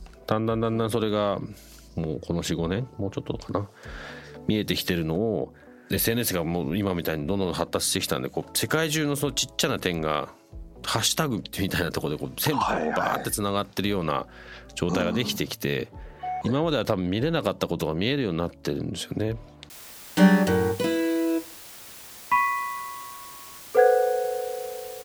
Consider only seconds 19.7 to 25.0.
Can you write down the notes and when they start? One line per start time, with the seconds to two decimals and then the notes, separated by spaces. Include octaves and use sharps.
20.17 F#3 G3 D4 G4 G#4 D5
20.47 F#2 A2
20.80 E4 B4
22.31 B5 C#6 B6 D#7
23.75 A4 B4 C5 F#5 F#6 G#6